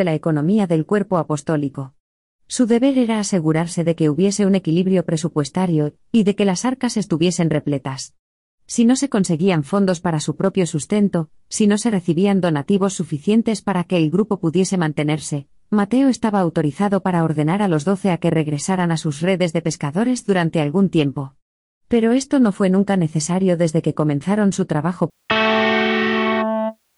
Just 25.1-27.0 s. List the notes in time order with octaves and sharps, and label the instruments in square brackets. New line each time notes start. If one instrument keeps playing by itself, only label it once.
[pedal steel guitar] A3 [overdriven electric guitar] F#4 G4